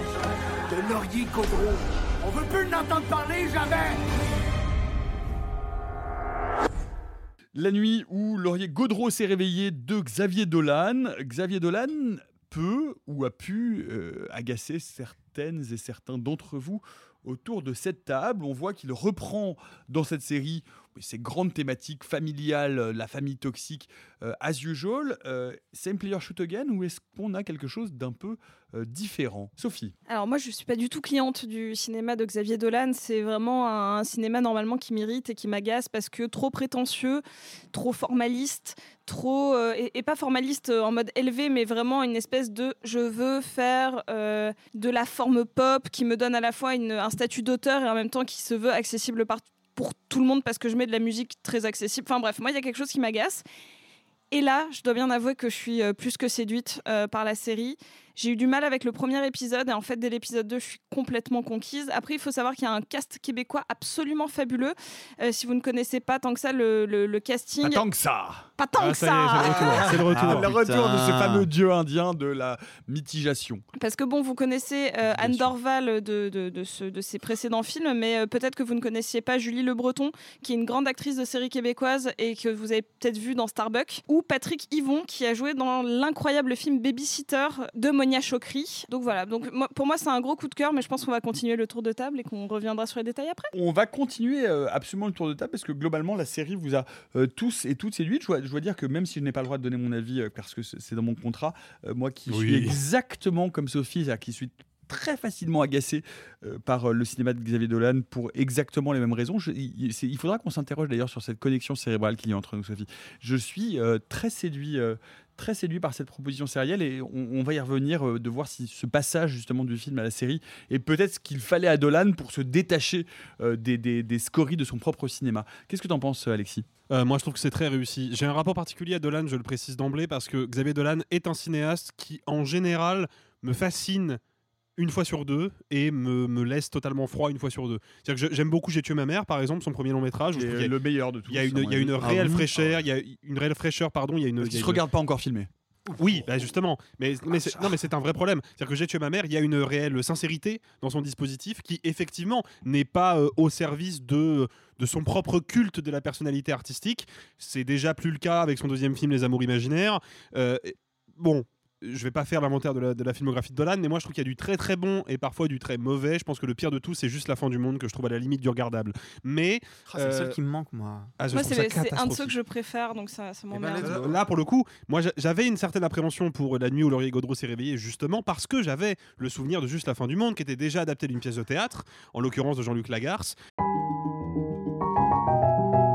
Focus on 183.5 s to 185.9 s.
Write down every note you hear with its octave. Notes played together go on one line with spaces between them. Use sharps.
G3 G#5 B5
D#3
D#3
D#3
E2
D#3
G3
D#3
G3 A#5 C#6
C#2 G#5 B5
C#2 A#5 C#6
B2 D#5 G5
B2 E5 G#5
G3
B2 E5 G#5